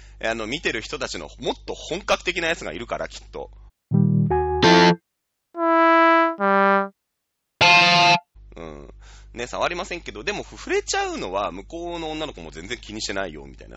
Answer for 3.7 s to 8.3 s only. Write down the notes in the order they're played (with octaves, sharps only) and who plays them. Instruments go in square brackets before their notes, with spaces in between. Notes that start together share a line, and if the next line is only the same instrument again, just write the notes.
[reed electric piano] A#2 D#3 G3
D#2 F#4 G#5
[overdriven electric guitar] F3 A4 [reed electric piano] E4 G6
[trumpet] E4
G3
[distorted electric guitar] F5 A5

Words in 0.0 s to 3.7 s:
あの、見てる人たちのもっと本格的なやつがいるから、きっと。